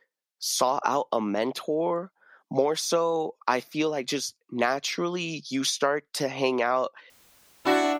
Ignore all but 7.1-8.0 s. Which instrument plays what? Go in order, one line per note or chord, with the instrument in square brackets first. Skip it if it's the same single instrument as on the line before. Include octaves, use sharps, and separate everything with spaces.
[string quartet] D4 [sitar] E4 F#4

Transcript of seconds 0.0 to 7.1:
sought out a mentor. More so, I feel like just naturally you start to hang out